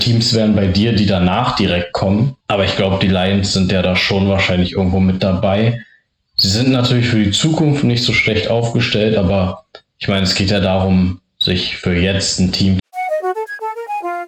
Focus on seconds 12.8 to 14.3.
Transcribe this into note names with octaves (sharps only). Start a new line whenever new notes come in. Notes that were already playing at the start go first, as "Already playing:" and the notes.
F#5
D#5
F#4
A4
G#6
A4
A#4
G#5
F4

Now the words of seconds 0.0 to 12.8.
Teams wären bei dir, die danach direkt kommen, aber ich glaube, die Lions sind ja da schon wahrscheinlich irgendwo mit dabei. Sie sind natürlich für die Zukunft nicht so schlecht aufgestellt, aber ich meine, es geht ja darum, sich für jetzt ein Team